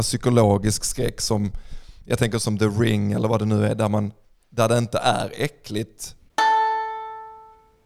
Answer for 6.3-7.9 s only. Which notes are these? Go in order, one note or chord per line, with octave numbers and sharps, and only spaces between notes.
A4